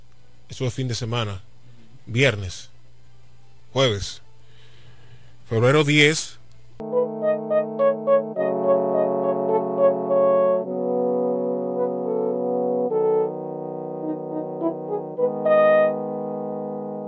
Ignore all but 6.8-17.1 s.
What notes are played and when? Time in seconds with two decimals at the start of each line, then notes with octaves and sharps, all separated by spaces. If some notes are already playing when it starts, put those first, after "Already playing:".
Already playing: D#3 A3
6.93 B4
7.22 D#5
7.50 D#5
7.78 C#5
8.06 C#5
8.35 C#3 F#3 A3 D#5
8.64 C#5
8.93 D#5
9.20 C#5
9.49 A4
9.77 C#5
10.05 C#5
10.63 C#3 F#3 B3
11.76 B4
12.04 A4
12.89 D#3 F#3 B3 A4
14.03 D#4
14.31 D#4
14.59 E4
14.88 G#4
15.16 D#3 G#3 B3 B4
15.45 D#5